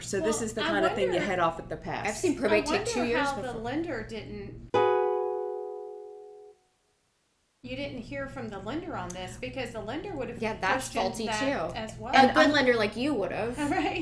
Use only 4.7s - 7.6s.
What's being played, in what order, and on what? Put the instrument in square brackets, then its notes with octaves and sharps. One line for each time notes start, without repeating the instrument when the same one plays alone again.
[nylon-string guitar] F#4 G#4 B4